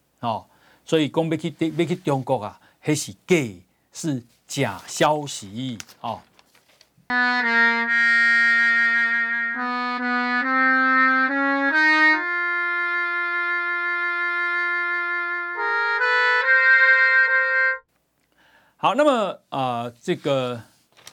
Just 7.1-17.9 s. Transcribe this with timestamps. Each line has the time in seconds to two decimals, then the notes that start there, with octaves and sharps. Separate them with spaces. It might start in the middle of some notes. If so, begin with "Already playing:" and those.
Already playing: B3
7.41 A#3
7.85 A#3
9.56 B3
9.99 B3
10.42 C4
11.28 C#4
11.71 D#4
12.14 F4
15.56 G#4 A#4
15.99 A4 B4
16.41 A#4 C5
17.27 A#4 C5